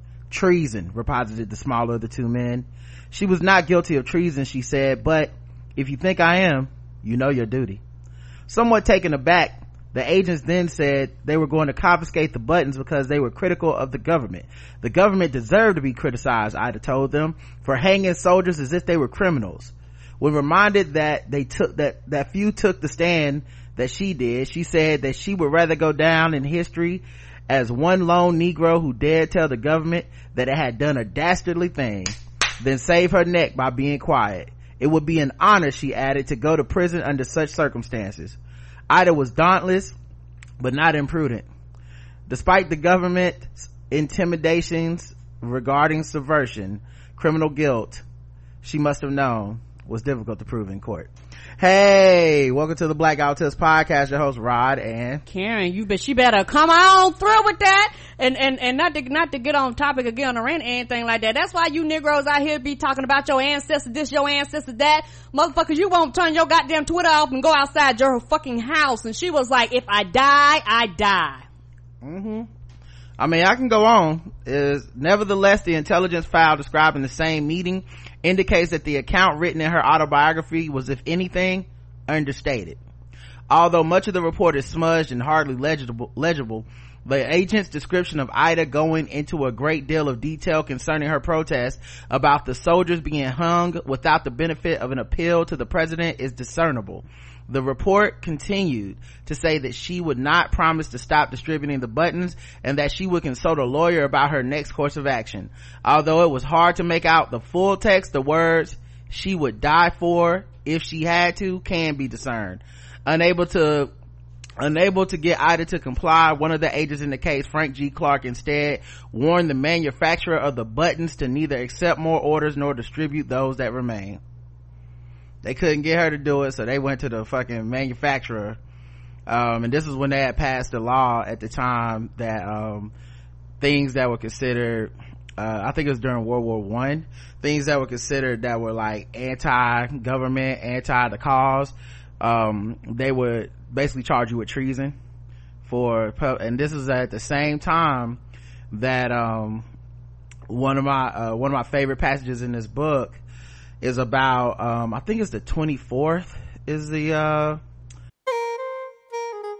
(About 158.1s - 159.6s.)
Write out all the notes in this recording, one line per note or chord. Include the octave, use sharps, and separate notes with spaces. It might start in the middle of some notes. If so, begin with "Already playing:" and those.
C5
A#4
C5
A#4
G#4
G#4